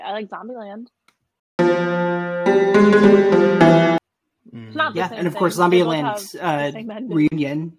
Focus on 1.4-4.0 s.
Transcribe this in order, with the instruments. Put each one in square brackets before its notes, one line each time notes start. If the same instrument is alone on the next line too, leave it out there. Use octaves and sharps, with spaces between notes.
[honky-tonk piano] F3
G3
G#3
G#3
G3
F3
E3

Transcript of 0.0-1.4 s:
I like Zombieland.